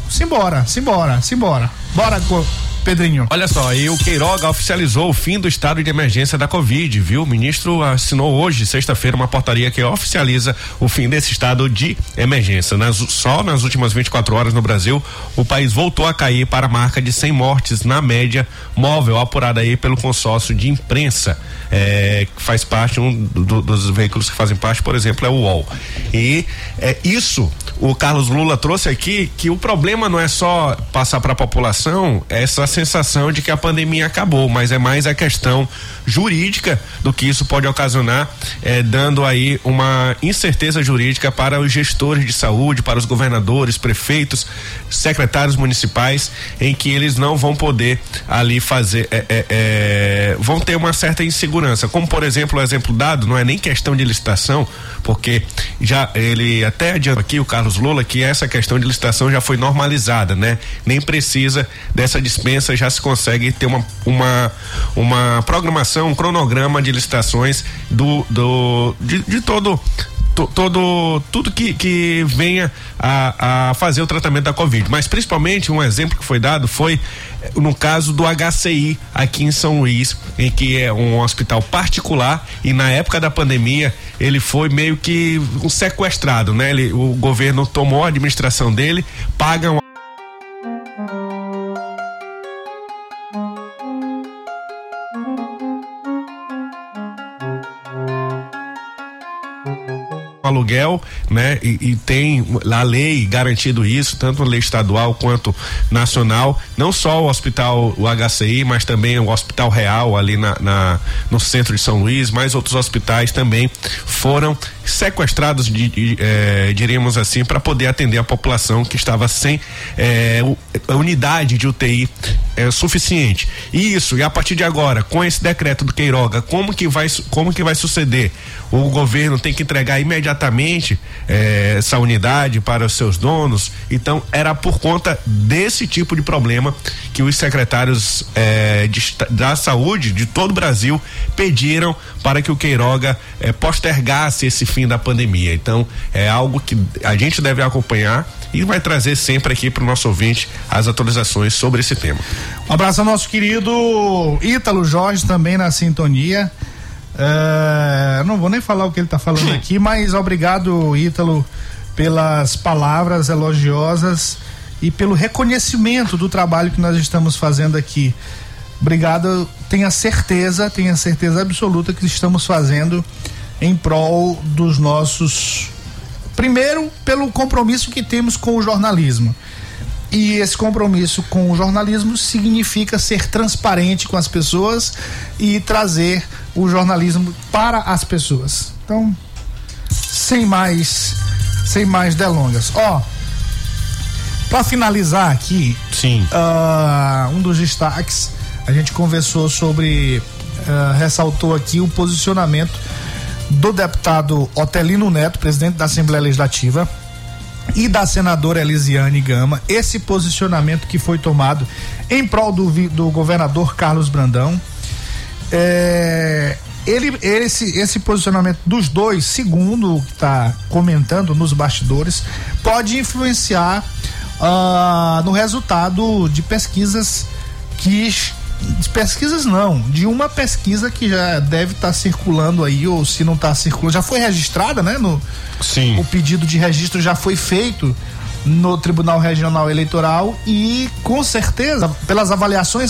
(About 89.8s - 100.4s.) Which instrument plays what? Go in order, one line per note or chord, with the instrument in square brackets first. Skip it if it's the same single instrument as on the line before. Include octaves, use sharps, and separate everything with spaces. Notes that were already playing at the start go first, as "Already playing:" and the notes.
Already playing: [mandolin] C4
A#4
G4
G4
[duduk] A#3 [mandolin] C4
[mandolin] G4
[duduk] G#3
[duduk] G3 [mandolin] A#4
[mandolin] G4
A#4
F5
F5
G4
C#5
G#4
G#4
G#4
[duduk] G#3 [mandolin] G#4
[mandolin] C#5
[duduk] C4 [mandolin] G#4
[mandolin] G#4
G#4
F5
G#4
F5
[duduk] A#3 [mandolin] C#5
[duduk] C4
[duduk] A#3 [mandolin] G#4
[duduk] C4 [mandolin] G#4
[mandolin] G#4
[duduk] C#4 [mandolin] A#4
[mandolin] F4
[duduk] C4 [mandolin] C#4
[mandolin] F4
[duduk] G#3 [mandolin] C#4
[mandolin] C#4
[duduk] C3 [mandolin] C#4
[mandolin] A#4
[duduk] C3 [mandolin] C#4
[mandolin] F4
C#4
C#4
A#4
C#4
F4
C#4
[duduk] C#3 [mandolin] G4
[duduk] C3 [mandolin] G#5
[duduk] D#3 [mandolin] C#5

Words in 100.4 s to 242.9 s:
aluguel, né? E, e tem a lei garantido isso, tanto a lei estadual quanto nacional, não só o hospital, o HCI, mas também o Hospital Real ali na, na- no centro de São Luís, mais outros hospitais também foram sequestrados, de, de, diríamos assim, para poder atender a população que estava sem u- a unidade de UTI eh, suficiente. E isso, e a partir de agora, com esse decreto do Queiroga, como que vai, como que vai suceder? O governo tem que entregar imediatamente eh, essa unidade para os seus donos. Então, era por conta desse tipo de problema que os secretários eh, de da saúde de todo o Brasil pediram para que o Queiroga eh, postergasse esse fim da pandemia. Então, é algo que a gente deve acompanhar e vai trazer sempre aqui para o nosso ouvinte as atualizações sobre esse tema. Um abraço ao nosso querido Ítalo Jorge também na sintonia. É, não vou nem falar o que ele tá falando aqui, mas obrigado, Ítalo, pelas palavras elogiosas e pelo reconhecimento do trabalho que nós estamos fazendo aqui. Obrigado, tenha certeza, tenha certeza absoluta que estamos fazendo em prol dos nossos Primeiro, pelo compromisso que temos com o jornalismo. E esse compromisso com o jornalismo significa ser transparente com as pessoas e trazer o jornalismo para as pessoas. Então, sem mais, sem mais delongas. Ó, para finalizar aqui, sim, um dos destaques a gente conversou sobre, ah, ressaltou aqui o posicionamento do deputado Otelino Neto, presidente da Assembleia Legislativa, e da senadora Elisiane Gama, esse posicionamento que foi tomado em prol do, do governador Carlos Brandão. É, ele, esse, esse posicionamento dos dois, segundo o que está comentando nos bastidores, pode influenciar ah, no resultado de pesquisas que de pesquisas não, de uma pesquisa que já deve estar circulando aí, ou se não está circulando, já foi registrada, né? No, Sim. O pedido de registro já foi feito no Tribunal Regional Eleitoral e com certeza, pelas avaliações